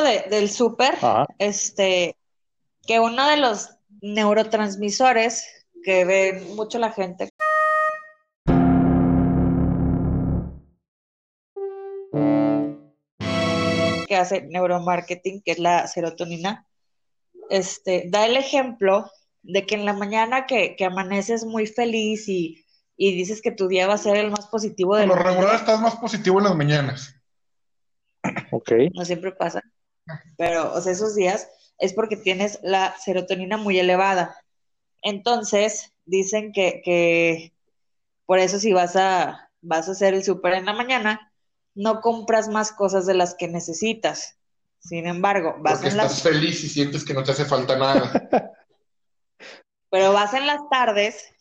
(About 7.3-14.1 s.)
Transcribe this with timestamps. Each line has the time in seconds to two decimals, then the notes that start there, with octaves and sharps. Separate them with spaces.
7.40 D#5
8.47 D1 C#2 F3 C4
11.57 G4
12.14 A2 D3
13.21 F2 G#2 E3 E5 C#6